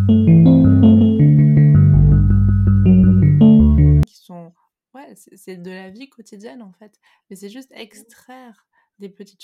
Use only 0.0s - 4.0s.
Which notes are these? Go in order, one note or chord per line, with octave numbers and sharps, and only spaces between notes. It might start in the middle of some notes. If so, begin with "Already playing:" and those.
Already playing: G2
A3
E3
C4
G2
A3
A3
D3
D3
D3
G2
A1
G2
G2
G2
G2
F#3
G2
D3
A3
D2
D3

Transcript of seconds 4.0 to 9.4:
qui sont... Ouais, c'est de la vie quotidienne en fait, mais c'est juste extraire des petites